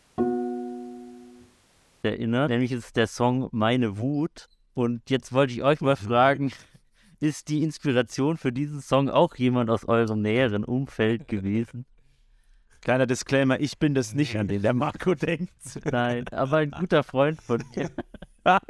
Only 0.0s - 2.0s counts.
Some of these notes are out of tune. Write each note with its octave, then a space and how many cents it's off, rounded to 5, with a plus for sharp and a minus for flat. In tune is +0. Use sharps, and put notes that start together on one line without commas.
B3 +0 F#4 -35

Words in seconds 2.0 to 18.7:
erinnert, nämlich ist der Song Meine Wut. Und jetzt wollte ich euch mal fragen, ist die Inspiration für diesen Song auch jemand aus eurem näheren Umfeld gewesen? Kleiner Disclaimer, ich bin das nicht, an den der Marco denkt. Nein, aber ein guter Freund von mir.